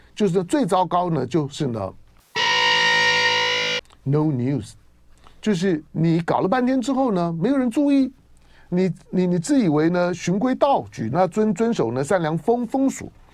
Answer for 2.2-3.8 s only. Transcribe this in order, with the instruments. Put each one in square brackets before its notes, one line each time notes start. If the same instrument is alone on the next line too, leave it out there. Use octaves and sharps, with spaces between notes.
[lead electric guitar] A4 B4 [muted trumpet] A#5